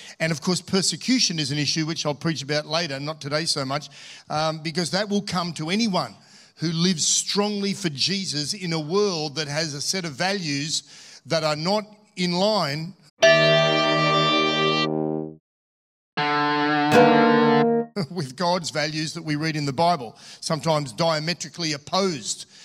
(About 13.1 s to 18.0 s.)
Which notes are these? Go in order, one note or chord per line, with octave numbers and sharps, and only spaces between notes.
D#2 D#3 G4 D5 E5
D3
D#3 A#3 B4